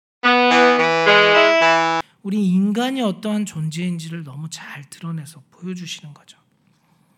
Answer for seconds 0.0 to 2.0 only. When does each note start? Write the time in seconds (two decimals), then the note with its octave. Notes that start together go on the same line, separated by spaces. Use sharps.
0.24 B3
0.51 E3
0.78 E3
1.06 G#3
1.35 E4
1.62 E3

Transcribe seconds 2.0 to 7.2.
우리 인간이 어떠한 존재인지를 너무 잘 드러내서 보여주시는 거죠.